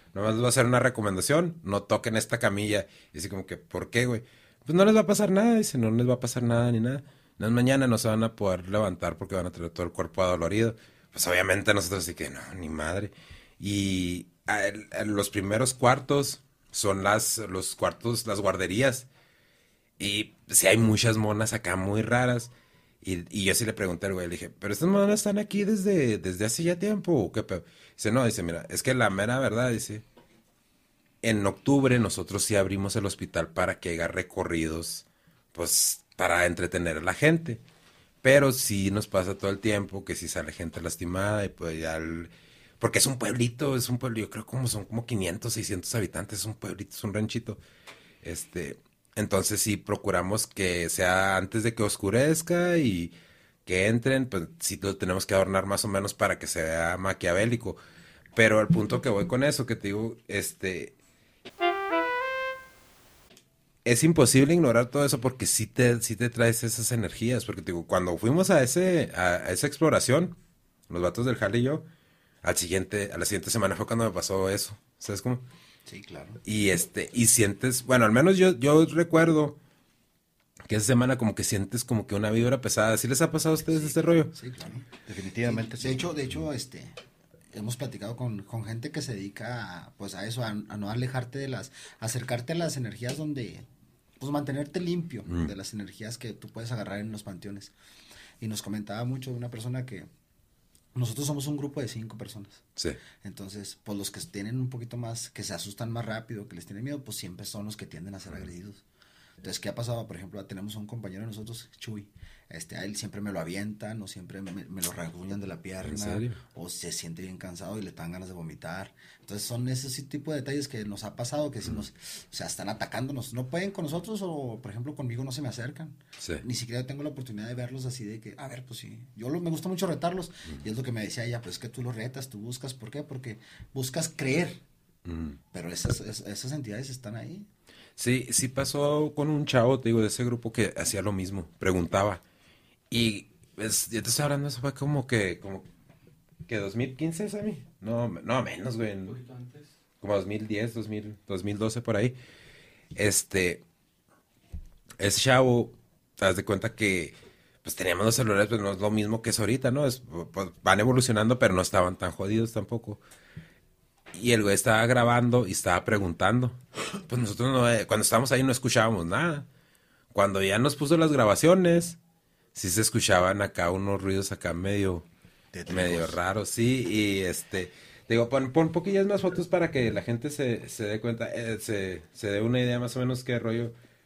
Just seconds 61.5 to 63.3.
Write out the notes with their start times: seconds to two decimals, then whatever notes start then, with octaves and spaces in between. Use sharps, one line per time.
61.60 F4 G4
61.91 E4 B4
62.21 C5